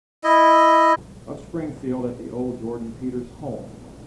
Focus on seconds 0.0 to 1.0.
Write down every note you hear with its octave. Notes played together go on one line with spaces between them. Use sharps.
E4 D#5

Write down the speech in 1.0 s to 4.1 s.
of Springfield at the old Jordan Peters home.